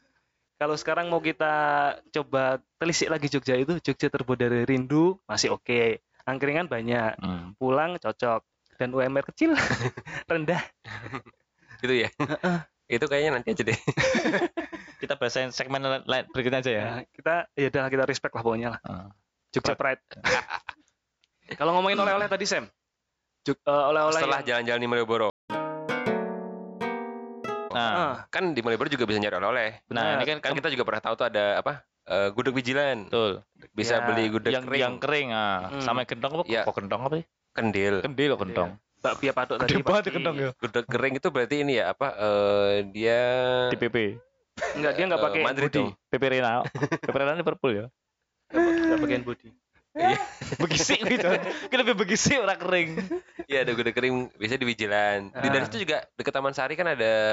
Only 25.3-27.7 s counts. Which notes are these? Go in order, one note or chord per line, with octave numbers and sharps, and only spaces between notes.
D#3 C#4 D#4
B3 D4 C5 F5
F#3 A3 A#3 D4
A#3 B3 G4
G#4 E5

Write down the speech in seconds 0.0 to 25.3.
Kalau sekarang mau kita coba telisik lagi Jogja itu, Jogja terbuat dari rindu, masih oke. Angkringan banyak, Hmm. pulang cocok. Dan UMR kecil, rendah. gitu ya. itu kayaknya nanti aja deh. Kita bahasain segmen lain berikutnya aja ya. Ya, kita ya udah kita respect lah pokoknya lah. Ah. Jogja Pride. Kalau ngomongin oleh-oleh tadi Sam, Jog- eh, oleh-oleh Setelah yang- jalan-jalan di Malioboro.